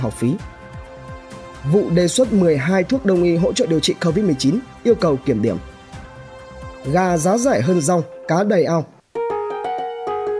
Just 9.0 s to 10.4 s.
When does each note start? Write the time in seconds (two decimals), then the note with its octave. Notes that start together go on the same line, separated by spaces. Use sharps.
9.15 A#4
9.30 G#4
9.50 G5
9.64 F#5
9.78 F#5
10.07 G#4
10.27 G#4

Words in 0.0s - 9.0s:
học phí. Vụ đề xuất 12 thuốc đông y hỗ trợ điều trị COVID-19 yêu cầu kiểm điểm. Gà giá rẻ hơn rau, cá đầy ao,